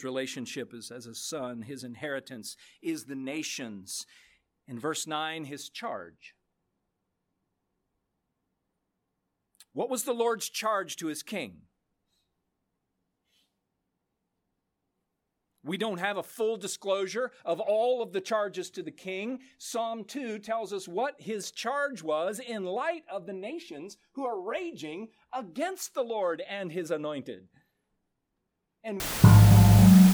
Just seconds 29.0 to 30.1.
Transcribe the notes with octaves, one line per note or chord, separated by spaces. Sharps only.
A1 G#2 D#3 F3
F3 G3
F#3 G#3